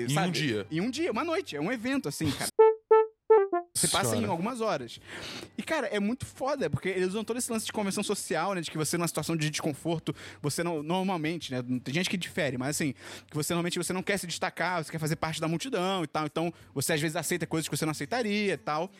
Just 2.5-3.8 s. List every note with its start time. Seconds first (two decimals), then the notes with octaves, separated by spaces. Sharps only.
2.59 A4
2.91 A4
3.30 A4
3.37 G4
3.52 F4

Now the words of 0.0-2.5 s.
Em sabe? um dia. Em um dia, uma noite. É um evento, assim, cara.